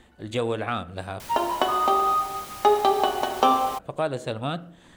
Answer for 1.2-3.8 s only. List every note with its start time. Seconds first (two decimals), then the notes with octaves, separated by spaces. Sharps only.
1.29 A#5
1.36 F4
1.49 B5
1.61 F#4
1.68 D#6
1.88 G4
2.65 G#4
2.85 G4
3.03 F#4
3.23 F#4
3.42 C4 D6